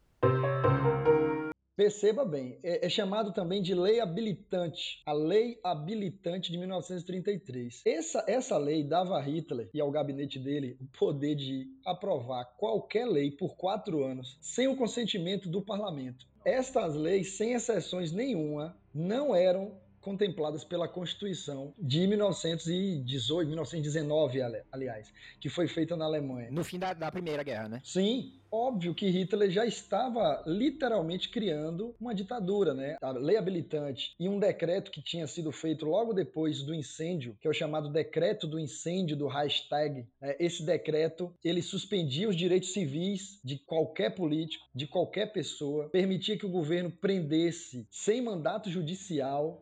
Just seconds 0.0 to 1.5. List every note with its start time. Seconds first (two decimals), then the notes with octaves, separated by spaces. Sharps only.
0.23 C3 C5
0.43 C#5
0.64 C#2 C5
0.84 A#4
1.05 D#3 A#4